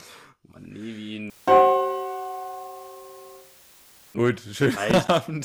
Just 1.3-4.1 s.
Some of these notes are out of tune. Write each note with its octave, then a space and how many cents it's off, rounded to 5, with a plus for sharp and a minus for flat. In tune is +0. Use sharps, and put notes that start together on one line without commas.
G4 -40 C5 +35 F#5 +0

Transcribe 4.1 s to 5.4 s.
Gut, schönen Reicht. Abend.